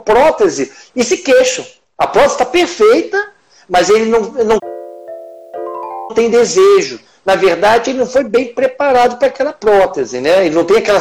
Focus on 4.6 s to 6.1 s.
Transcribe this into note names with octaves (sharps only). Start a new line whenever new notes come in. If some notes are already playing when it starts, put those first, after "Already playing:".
F4 A4 C5 D5 F5
E5
F4 A4 C5 D5 F5
C6
B5
A5
G5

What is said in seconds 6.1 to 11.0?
tem desejo. Na verdade, ele não foi bem preparado para aquela prótese, né? Ele não tem aquela